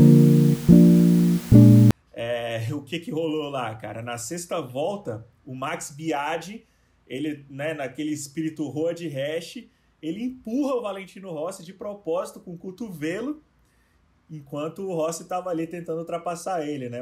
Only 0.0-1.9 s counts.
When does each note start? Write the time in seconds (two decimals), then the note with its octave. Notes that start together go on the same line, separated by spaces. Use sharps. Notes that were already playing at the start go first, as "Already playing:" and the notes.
Already playing: D3 F3 A#3 D4
0.69 F3 A#3 D4
1.52 A#2 G#3 D4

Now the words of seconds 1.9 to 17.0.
É, o que que rolou lá, cara? Na sexta volta, o Max Biaggi, ele, né, naquele espírito road hash, ele empurra o Valentino Rossi de propósito com o cotovelo, enquanto o Rossi estava ali tentando ultrapassar ele, né?